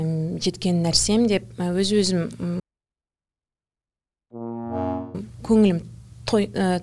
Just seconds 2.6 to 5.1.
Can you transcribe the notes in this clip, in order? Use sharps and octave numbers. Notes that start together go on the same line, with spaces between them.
A#2
F#2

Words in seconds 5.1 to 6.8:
көңілім той,